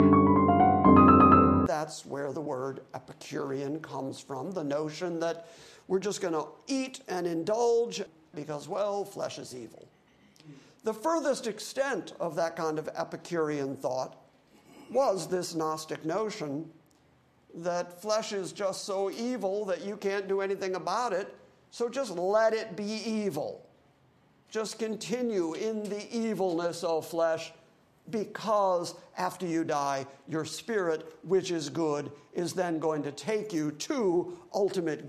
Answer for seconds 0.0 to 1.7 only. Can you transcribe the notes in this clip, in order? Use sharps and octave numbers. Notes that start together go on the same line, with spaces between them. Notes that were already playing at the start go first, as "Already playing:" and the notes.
Already playing: F#2 D3 G3 C#6
C#6
B5
C6
F5
F#5
F2 D3 G3 C6
D#6
E6
D#6
E6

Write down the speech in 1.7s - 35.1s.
that's where the word Epicurean comes from the notion that we're just going to eat and indulge because, well, flesh is evil. The furthest extent of that kind of Epicurean thought was this Gnostic notion that flesh is just so evil that you can't do anything about it, so just let it be evil. Just continue in the evilness of flesh because after you die, your spirit, which is good, is then going to take you to ultimate